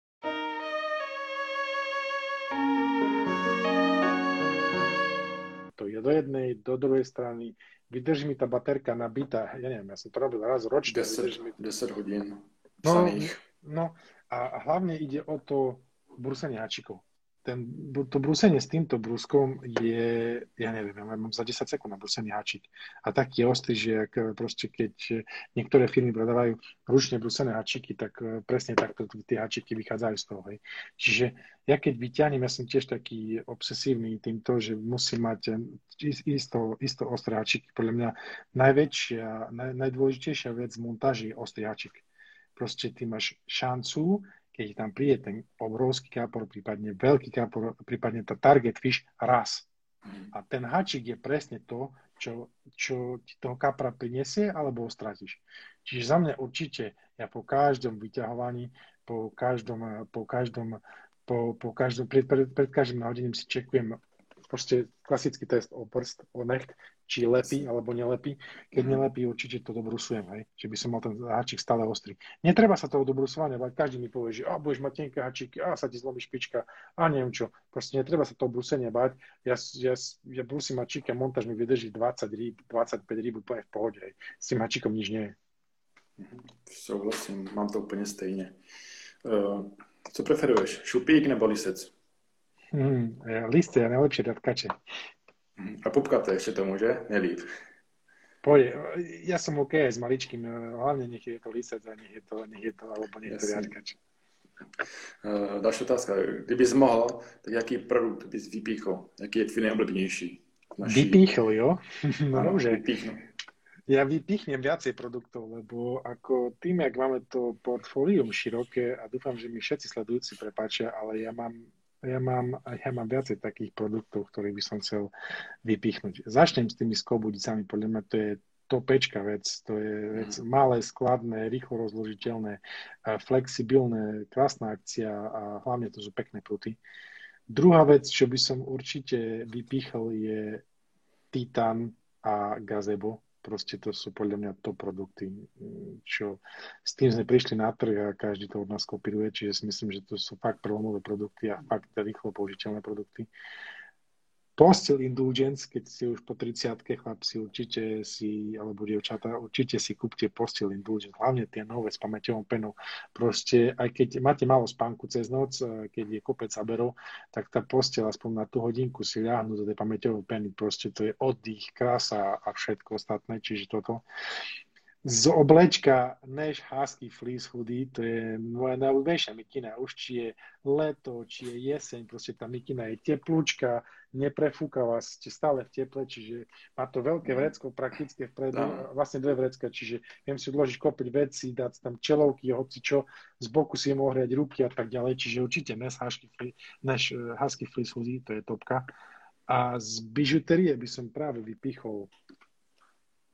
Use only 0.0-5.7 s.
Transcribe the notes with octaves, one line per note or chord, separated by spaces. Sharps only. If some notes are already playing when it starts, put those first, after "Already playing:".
D#4 A#4
D#5
C#5
C#4 A#4
A#3
G#3
F#3 C#5
A#3
C#4 D#5
D#4
F#4 C#5
D#3
F#3
D#3